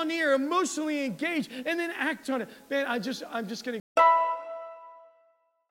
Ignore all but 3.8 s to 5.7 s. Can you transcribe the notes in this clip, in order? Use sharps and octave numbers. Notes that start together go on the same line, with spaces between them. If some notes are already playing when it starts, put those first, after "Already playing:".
E5 B5